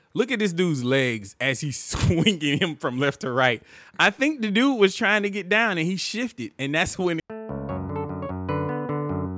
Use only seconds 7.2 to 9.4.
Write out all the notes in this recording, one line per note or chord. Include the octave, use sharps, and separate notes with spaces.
A3
C#2
F#2 C#5
D3
A4
F#2
C#5
F#2
D3 B4
B3
D3
F#2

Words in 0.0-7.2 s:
Look at this dude's legs as he's swinging him from left to right. I think the dude was trying to get down and he shifted, and that's when